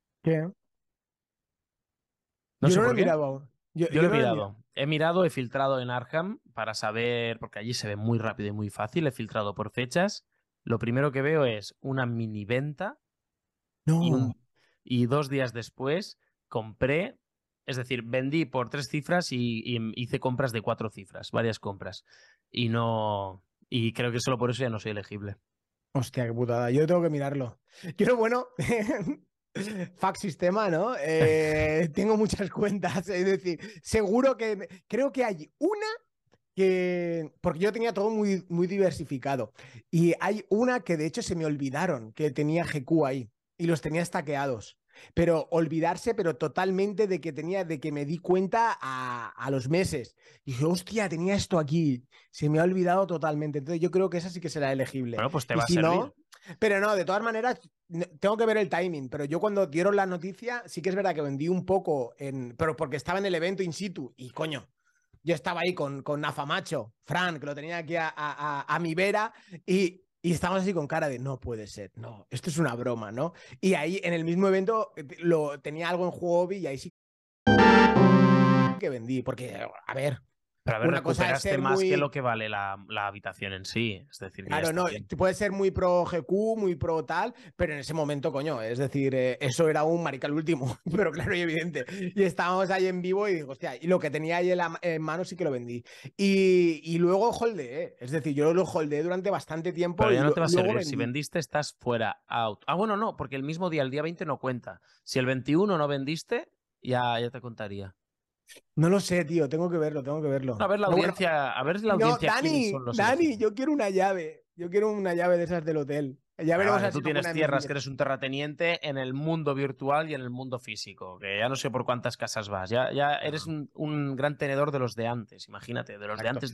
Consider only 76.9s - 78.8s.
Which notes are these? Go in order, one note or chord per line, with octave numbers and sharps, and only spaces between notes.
C#2 G5
G3 A#3 A4
C3 F#3 G3